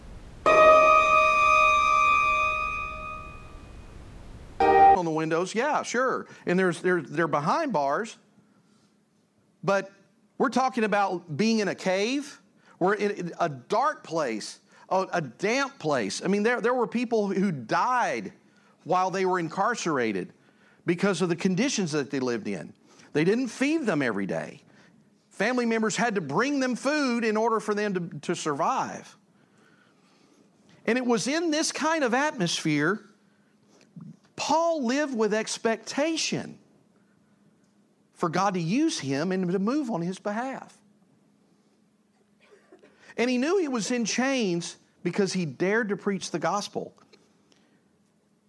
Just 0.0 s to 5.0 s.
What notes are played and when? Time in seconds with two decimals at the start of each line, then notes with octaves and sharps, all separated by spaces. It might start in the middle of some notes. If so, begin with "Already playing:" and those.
0.46 D#5 D6 D#6
4.60 D#4 G4 A#4 G5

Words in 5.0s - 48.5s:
on the windows, yeah, sure. And there's, there's, they're behind bars, but we're talking about being in a cave. We're in a dark place, a, damp place. I mean, there, there were people who died while they were incarcerated because of the conditions that they lived in. They didn't feed them every day. Family members had to bring them food in order for them to, to survive. And it was in this kind of atmosphere, Paul lived with expectation for God to use him and to move on his behalf. And he knew he was in chains because he dared to preach the gospel.